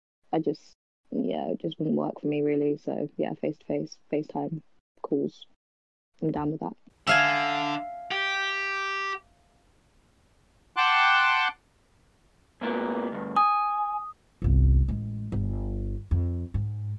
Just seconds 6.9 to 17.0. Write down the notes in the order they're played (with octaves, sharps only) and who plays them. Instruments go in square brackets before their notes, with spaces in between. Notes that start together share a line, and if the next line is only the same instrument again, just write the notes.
[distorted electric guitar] D3 [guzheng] E5 F5 G#5
[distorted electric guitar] G4
[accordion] F#5 G5 A5 C6 D6 F#6
[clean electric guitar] G#2 A#3 B3
D2 G2
[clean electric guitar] G#5 [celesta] D#6
[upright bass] G1 C2
A1 G#3
G1
F2
G#2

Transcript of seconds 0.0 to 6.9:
I just, yeah, it just wouldn't work for me really. So yeah, face to face, FaceTime calls. I'm down with that.